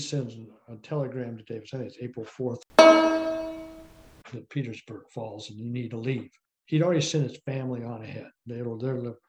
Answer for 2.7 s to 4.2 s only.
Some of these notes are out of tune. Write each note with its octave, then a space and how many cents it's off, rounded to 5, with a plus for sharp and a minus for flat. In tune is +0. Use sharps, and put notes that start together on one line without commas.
E4 -40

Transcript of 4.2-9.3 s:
that Petersburg falls and you need to leave he'd already sent his family on ahead. They were there, the